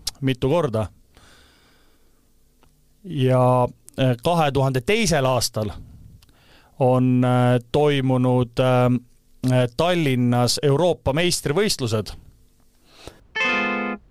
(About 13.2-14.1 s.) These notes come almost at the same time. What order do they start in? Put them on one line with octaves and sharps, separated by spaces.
A4 C5 B3 F4 G#3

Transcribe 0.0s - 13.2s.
mitu korda. ja äh, kahe tuhande teisel aastal on äh, toimunud äh, Tallinnas Euroopa meistrivõistlused